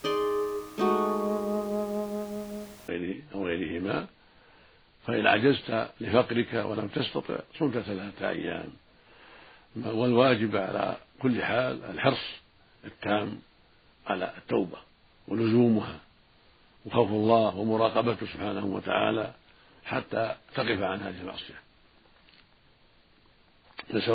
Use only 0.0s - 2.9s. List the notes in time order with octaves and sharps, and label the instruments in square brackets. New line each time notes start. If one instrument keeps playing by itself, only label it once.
[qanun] D#4 D5 C6 [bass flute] G#4
[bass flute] G#3 [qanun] A3 D#4 F#4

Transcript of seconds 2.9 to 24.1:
غيره أو غيرهما. فإن عجزت لفقرك ولم تستطع صمت ثلاثة أيام. والواجب على كل حال الحرص التام على التوبة ولزومها. وخوف الله ومراقبته سبحانه وتعالى حتى تقف عن هذه المعصية. نسأل